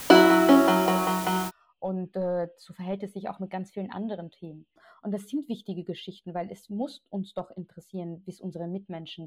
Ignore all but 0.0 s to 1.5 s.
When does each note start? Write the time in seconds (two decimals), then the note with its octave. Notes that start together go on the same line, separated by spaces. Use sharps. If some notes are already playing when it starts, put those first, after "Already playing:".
0.10 F#3 E4 F#4
0.30 F#3
0.49 C#4
0.68 F#3
0.88 F#3
1.07 F#3
1.27 F#3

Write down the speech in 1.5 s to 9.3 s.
Und äh, so verhält es sich auch mit ganz vielen anderen Themen. Und das sind wichtige Geschichten, weil es muss uns doch interessieren, wie es unseren Mitmenschen